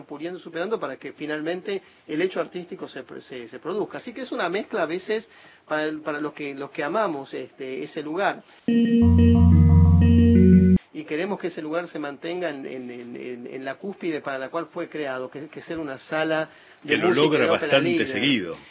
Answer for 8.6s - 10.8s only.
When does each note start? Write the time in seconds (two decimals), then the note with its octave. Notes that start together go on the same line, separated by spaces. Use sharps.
8.68 A#3
8.85 A#3
9.02 F2
9.18 A#3
9.35 F2
9.52 D#3
9.69 F2
9.85 F2
10.01 A#3
10.18 A#3
10.35 F#3
10.53 F#3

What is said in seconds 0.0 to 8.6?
puliendo y superando para que finalmente el hecho artístico se, se, se produzca. Así que es una mezcla a veces para, el- para los, que, los que amamos este, ese lugar